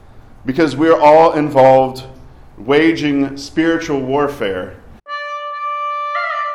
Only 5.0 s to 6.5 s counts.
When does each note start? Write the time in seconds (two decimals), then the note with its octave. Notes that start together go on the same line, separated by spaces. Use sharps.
5.08 D5
5.52 D5
6.15 F5
6.23 E5
6.32 D5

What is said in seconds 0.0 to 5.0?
because we're all involved waging spiritual warfare.